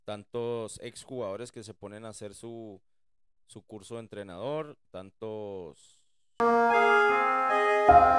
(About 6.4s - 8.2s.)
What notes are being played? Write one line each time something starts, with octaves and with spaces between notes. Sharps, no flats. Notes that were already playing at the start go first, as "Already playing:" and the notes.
Already playing: A#3
G#4 F5 G#5
C4
G#4 D#5 G#5
C4 F5